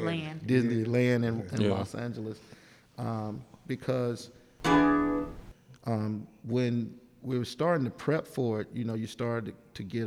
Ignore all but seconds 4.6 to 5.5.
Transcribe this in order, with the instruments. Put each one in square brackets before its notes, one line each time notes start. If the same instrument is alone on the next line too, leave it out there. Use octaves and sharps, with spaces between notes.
[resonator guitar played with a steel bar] E3 B3 D4 G#4